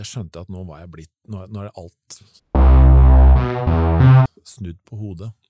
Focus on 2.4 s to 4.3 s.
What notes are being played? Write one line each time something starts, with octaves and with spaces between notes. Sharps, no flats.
C2
B2
E2
C3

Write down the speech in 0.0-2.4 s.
Jeg skjønte at nå var jeg blitt Nå nå er alt